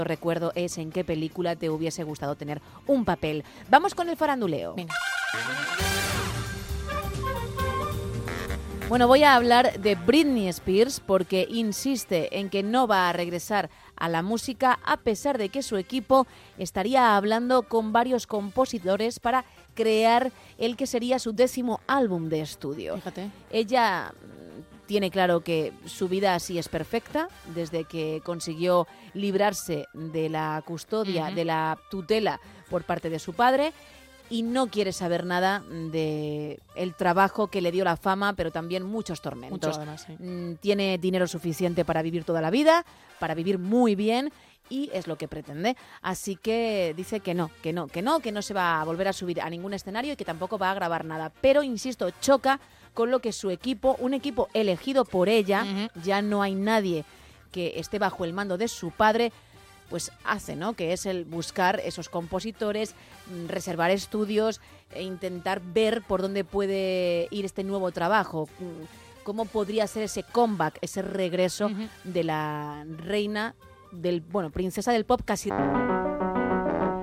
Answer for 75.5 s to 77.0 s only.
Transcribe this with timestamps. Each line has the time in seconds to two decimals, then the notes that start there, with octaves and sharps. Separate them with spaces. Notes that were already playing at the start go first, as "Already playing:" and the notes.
Already playing: G2
75.58 C#3
75.74 B3
75.89 F#3
76.05 D4
76.20 F#3
76.35 F#2 B3
76.50 F#3
76.65 E2 D4
76.81 F#3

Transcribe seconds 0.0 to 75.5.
recuerdo es en qué película te hubiese gustado tener un papel. Vamos con el faranduleo. Bueno, voy a hablar de Britney Spears porque insiste en que no va a regresar a la música a pesar de que su equipo estaría hablando con varios compositores para crear el que sería su décimo álbum de estudio. Fíjate. Ella mm, tiene claro que su vida así es perfecta, desde que consiguió librarse de la custodia, de la tutela por parte de su padre y no quiere saber nada de el trabajo que le dio la fama, pero también muchos tormentos. Mucho además, sí. Mm, Tiene dinero suficiente para vivir toda la vida, para vivir muy bien y es lo que pretende. Así que dice que no, que no, que no, que no se va a volver a subir a ningún escenario y que tampoco va a grabar nada. Pero, insisto, choca con lo que su equipo, un equipo elegido por ella, ya no hay nadie que esté bajo el mando de su padre, pues hace, ¿no? Que es el buscar esos compositores, mm, reservar estudios e intentar ver por dónde puede ir este nuevo trabajo. mm, ¿Cómo podría ser ese comeback, ese regreso de la reina del, bueno, princesa del pop, casi